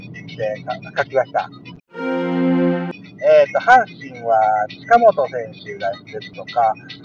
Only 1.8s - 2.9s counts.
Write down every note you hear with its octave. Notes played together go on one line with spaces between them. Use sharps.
F3 C4 A#4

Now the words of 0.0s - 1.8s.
って書きました。